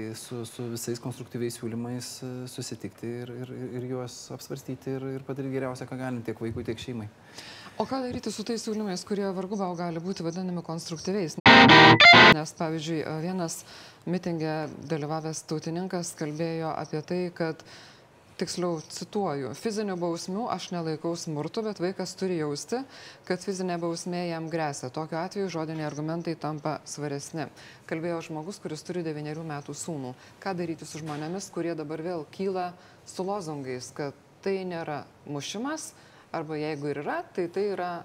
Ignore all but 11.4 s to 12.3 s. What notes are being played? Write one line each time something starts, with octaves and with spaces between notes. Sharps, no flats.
C3 G#3 A#3 C4
A#2 D#3 E4 G4 A#4
D5 F5
B2 F3 G#3 A3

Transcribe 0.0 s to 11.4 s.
su, su visais konstruktyviais siūlymais e, susitikti ir, ir, ir juos apsvarstyti ir, ir padaryti geriausią, ką galim tiek vaikui, tiek šeimai. O ką daryti su tais siūlymais, kurie vargu bau gali būti vadinami konstruktyviais?